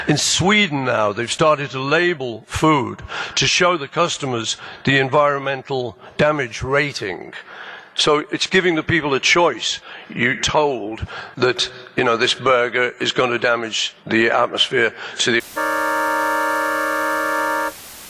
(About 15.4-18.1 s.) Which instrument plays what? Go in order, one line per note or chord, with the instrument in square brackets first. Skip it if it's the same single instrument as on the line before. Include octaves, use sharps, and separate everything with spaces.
[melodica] D#4 A#4 C#5 D5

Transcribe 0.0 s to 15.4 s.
In Sweden now, they've started to label food to show the customers the environmental damage rating. So it's giving the people a choice. You're told that, you know, this burger is going to damage the atmosphere to the